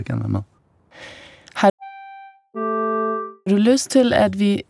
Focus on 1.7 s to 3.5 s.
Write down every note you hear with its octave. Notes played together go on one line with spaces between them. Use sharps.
G5
A3 G4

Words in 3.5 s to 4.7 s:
du lyst til, at vi